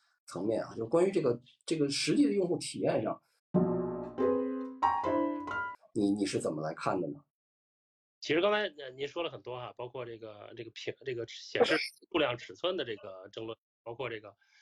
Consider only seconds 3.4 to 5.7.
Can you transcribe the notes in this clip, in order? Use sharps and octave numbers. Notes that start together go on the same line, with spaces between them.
A#1 B2 F3
C4 G#4 B4
G5 G#5 A#5 C#6
D4 E4 C5 B5
B5 F6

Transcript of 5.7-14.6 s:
你你是怎么来看的呢？其实刚才您说了很多哈，包括这个这个屏这个显示数量尺寸的这个争论，包括这个。